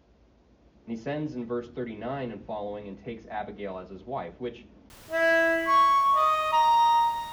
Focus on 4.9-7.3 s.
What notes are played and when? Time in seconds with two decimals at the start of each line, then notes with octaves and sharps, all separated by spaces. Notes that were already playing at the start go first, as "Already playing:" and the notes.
5.11 E4
5.67 C#6
6.16 D#5
6.53 A#5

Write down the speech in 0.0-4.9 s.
And he sends in verse 39 and following and takes Abigail as his wife, which,